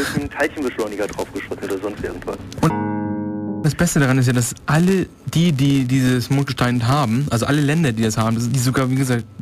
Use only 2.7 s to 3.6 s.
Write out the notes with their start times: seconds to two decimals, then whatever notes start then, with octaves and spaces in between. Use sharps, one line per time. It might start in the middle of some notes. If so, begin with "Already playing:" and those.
Already playing: G#2 D3 A#3
3.05 G2
3.48 G3